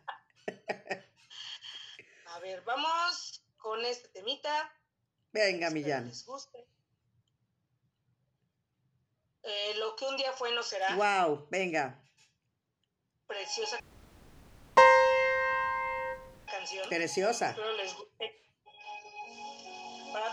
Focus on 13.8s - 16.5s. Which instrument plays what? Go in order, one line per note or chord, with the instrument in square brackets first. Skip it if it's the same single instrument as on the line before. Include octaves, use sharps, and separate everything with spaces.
[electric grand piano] C5 A#5 C6